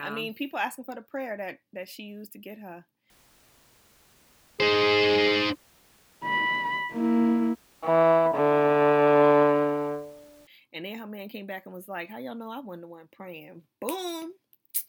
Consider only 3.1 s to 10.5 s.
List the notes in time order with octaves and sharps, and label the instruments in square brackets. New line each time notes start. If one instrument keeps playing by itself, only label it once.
[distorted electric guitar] D#4 C5 [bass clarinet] G#4
[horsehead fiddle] B5
A#3 E4
[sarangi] E3
D3